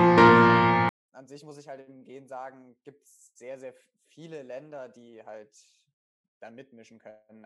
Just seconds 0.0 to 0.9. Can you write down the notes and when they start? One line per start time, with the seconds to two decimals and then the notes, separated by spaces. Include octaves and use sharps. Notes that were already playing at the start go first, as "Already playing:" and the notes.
Already playing: A#2 F3
0.18 A#2 A#4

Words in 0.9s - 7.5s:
an sich muss ich halt im Gehen sagen, gibt es sehr, sehr viele Länder, die halt da mitmischen können.